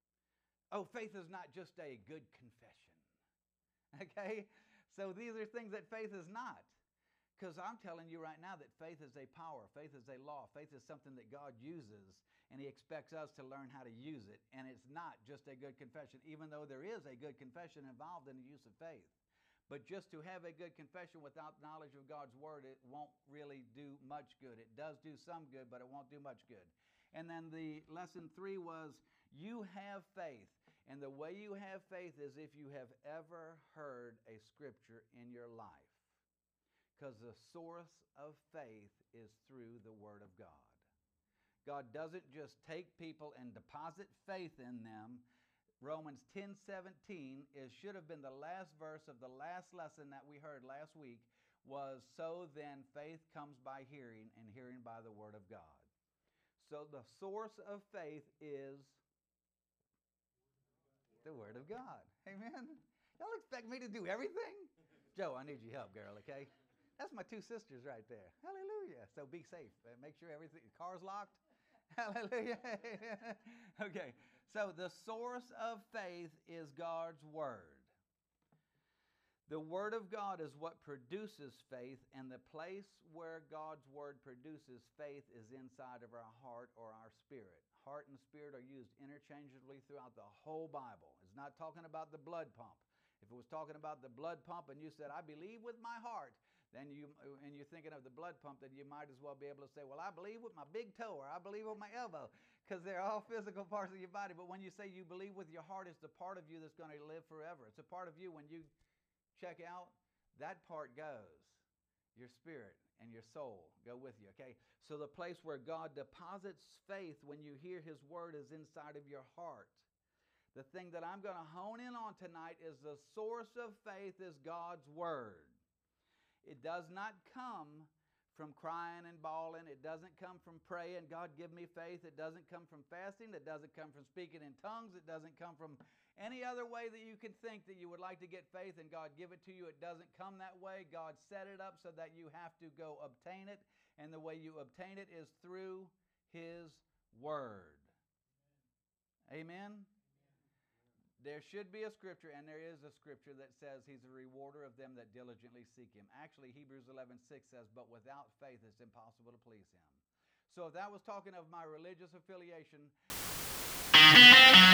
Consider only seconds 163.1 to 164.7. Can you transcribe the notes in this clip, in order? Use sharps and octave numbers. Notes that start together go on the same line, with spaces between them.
D#3
B3
C4
F#3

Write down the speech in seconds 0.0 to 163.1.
Oh, faith is not just a good confession. Okay? So these are things that faith is not. Because I'm telling you right now that faith is a power, faith is a law, faith is something that God uses, and He expects us to learn how to use it. And it's not just a good confession, even though there is a good confession involved in the use of faith. But just to have a good confession without knowledge of God's word, it won't really do much good. It does do some good, but it won't do much good. And then the lesson three was you have faith. And the way you have faith is if you have ever heard a scripture in your life because the source of faith is through the Word of God. God doesn't just take people and deposit faith in them. Romans 10 17 is, should have been the last verse of the last lesson that we heard last week was so then faith comes by hearing and hearing by the word of God. So the source of faith is the word of God. Amen. Y'all expect me to do everything? Joe, I need your help, girl, okay? That's my two sisters right there. Hallelujah. So be safe. Make sure everything, car's locked. Hallelujah. okay. So the source of faith is God's Word. The Word of God is what produces faith, and the place where God's Word produces faith is inside of our heart or our spirit. Heart and spirit are used interchangeably throughout the whole Bible. It's not talking about the blood pump. If it was talking about the blood pump and you said, I believe with my heart, then you and you're thinking of the blood pump, then you might as well be able to say, Well, I believe with my big toe or I believe with my elbow, because they're all physical parts of your body. But when you say you believe with your heart, it's the part of you that's going to live forever. It's a part of you when you check out, that part goes. Your spirit and your soul go with you, okay? So the place where God deposits faith when you hear his word is inside of your heart. The thing that I'm going to hone in on tonight is the source of faith is God's word. It does not come from crying and bawling. It doesn't come from praying, God, give me faith. It doesn't come from fasting. It doesn't come from speaking in tongues. It doesn't come from any other way that you can think that you would like to get faith and God give it to you. It doesn't come that way. God set it up so that you have to go obtain it. And the way you obtain it is through His Word. Amen. Amen? There should be a scripture, and there is a scripture that says he's a rewarder of them that diligently seek him. Actually, Hebrews 11 6 says, But without faith it's impossible to please him. So if that was talking of my religious affiliation,